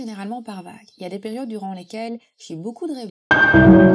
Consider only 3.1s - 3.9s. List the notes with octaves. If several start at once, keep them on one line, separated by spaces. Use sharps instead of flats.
G6
C2
F#3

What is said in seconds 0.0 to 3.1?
généralement par vagues. Il y a des périodes durant lesquelles j'ai beaucoup de rêves